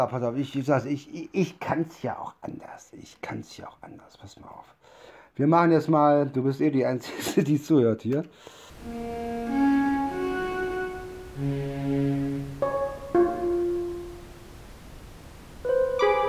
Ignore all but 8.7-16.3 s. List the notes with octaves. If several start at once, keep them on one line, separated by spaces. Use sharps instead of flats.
A#3
C#4
F#4
C#3
C#5
F4
B4 C5
G#4 B5 D6